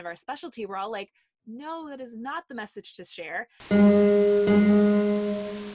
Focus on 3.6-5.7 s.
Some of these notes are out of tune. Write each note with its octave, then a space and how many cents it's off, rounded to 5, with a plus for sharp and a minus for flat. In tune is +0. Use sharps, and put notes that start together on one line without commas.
G#3 -25
G#3 -10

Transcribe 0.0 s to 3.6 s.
of our specialty we're all like no that is not the message to share.